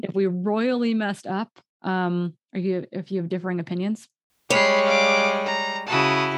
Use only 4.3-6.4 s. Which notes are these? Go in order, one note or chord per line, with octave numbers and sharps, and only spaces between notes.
G3 G#3 C#5 B5 C7
F5 D6
A#5
C#3 E4 F#4 A5 D#6